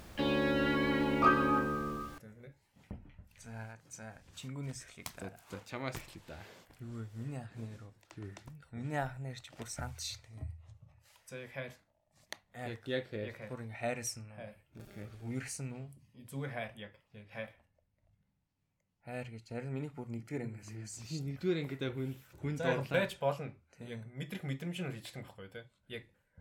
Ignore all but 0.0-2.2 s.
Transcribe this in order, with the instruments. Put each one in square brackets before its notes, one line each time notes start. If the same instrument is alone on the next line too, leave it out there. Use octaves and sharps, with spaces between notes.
[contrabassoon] D2 [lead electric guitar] C#4
[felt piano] D6 D#6 G6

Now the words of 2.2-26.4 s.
тийм за за чингүнээс эхлэе да. за чамаас эхлэе да. Юу вэ? Миний анхны яруу. Миний анхны ярь чи бүр сант шүү дээ. за яг хайр Яг яг хайр Бүр ингээ хайрсан Окей. Үерсэн үү? зүгээр хайр яг яг хайр Хайр гэж харин миний бүр нэгдүгээр ангиас хэлсэн шүү. Нэгдүгээр ангидаа хүн хүн За дуурлаа. байж болно. Тийм. Яг мэдрэх мэдрэмж нь хийжлэн байхгүй тий. Яг